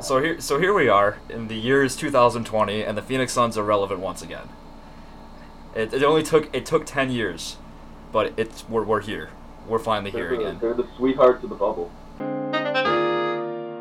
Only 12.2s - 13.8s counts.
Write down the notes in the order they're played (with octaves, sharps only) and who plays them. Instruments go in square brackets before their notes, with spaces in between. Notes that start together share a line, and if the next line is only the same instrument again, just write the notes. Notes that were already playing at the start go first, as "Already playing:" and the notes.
Already playing: [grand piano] D3 G#3 C4
[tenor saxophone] D#4
D4
C4
[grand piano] D#3 A#3 F4 A#4 D5 [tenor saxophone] G#4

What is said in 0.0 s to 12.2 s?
So here, so here we are in the year is 2020, and the Phoenix Suns are relevant once again. It, it only took it took 10 years, but it's we're, we're here. We're finally they're, here the, again. they're the sweethearts of the bubble.